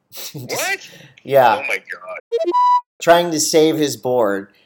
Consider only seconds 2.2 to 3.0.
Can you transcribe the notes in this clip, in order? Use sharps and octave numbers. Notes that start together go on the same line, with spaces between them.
A#4
E5
F4
B5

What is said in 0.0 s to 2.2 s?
What? yeah, Oh my god.